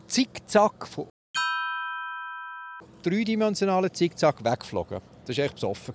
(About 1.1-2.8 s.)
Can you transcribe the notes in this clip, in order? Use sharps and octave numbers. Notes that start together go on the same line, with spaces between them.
B5 E6 G6 D#7 G7